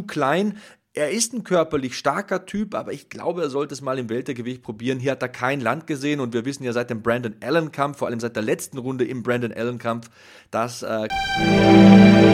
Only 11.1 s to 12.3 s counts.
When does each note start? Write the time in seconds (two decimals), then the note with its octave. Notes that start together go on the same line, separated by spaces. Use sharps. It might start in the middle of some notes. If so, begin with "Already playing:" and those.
Already playing: G5
11.33 A2 E3 G3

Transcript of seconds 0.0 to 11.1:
klein. Er ist ein körperlich starker Typ, aber ich glaube, er sollte es mal im Weltergewicht probieren. Hier hat er kein Land gesehen und wir wissen ja seit dem Brandon Allen-Kampf, vor allem seit der letzten Runde im Brandon Allen-Kampf, dass äh,